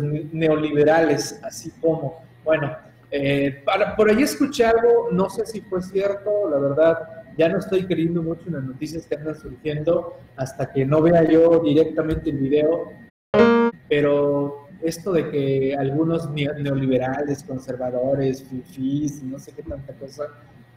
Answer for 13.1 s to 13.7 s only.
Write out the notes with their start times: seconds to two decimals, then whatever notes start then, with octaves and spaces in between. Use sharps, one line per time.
13.34 G#3
13.39 A#3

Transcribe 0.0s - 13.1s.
neoliberales, así como, bueno, eh, para, por ahí escuché algo, no sé si fue cierto, la verdad, ya no estoy creyendo mucho en las noticias que andan surgiendo hasta que no vea yo directamente el video,